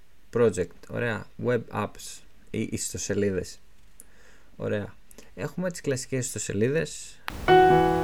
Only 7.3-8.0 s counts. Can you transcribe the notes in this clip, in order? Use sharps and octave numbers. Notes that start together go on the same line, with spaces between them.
E3 F#4 F#5
E3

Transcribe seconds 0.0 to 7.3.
project, ωραία, web apps ή ιστοσελίδες. Ωραία. Έχουμε τις κλασικές ιστοσελίδες.